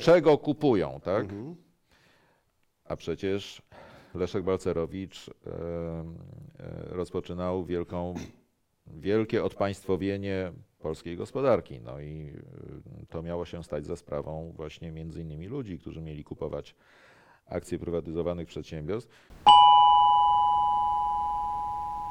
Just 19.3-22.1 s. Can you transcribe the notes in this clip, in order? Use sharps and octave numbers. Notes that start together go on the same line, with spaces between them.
G#5 B5 F#7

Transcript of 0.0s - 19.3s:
czego kupują, tak? Mhm. A przecież Leszek Balcerowicz e, e, rozpoczynał wielką, wielkie odpaństwowienie polskiej gospodarki. No i e, to miało się stać za sprawą właśnie między innymi ludzi, którzy mieli kupować akcje prywatyzowanych przedsiębiorstw.